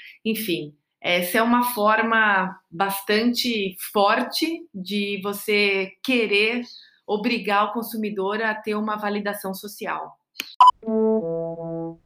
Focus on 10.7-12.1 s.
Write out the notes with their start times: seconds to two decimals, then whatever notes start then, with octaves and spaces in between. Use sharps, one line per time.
10.85 A3
11.20 E3
11.55 E3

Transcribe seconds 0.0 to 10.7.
Enfim, essa é uma forma bastante forte de você querer obrigar o consumidor a ter uma validação social.